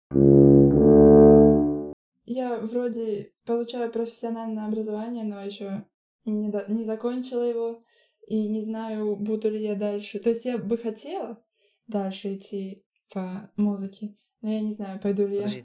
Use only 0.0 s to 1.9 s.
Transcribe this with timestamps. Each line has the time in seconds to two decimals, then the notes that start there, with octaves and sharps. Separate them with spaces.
0.13 C#2
0.73 D2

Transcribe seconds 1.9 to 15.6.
я вроде получаю профессиональное образование, но еще не, до, не закончила его, и не знаю, буду ли я дальше. То есть я бы хотела дальше идти по музыке, но я не знаю, пойду ли Подожди, я.